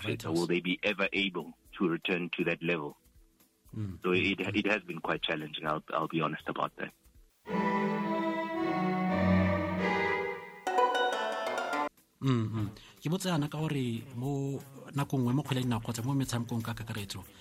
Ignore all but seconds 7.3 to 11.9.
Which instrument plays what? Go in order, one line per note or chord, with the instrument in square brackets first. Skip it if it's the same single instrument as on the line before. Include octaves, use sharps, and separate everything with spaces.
[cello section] E3 G3 G#3 A4 B4
E4
D#3 F#3 F#4
F#2 E3 F#3 A3 D#4 D5
G4 G#4 A#4 B4
[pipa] F#4
B4
F#5
A3
A3
B2
F5
D3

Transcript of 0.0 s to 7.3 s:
Will they be ever able to return to that level? Mm. So it it has been quite challenging. I'll I'll be honest about that.